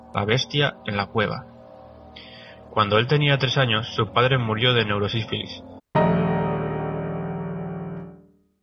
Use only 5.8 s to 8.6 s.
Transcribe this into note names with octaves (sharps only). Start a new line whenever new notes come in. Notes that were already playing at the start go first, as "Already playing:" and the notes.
D#1 A#1 A3 D#5 A#5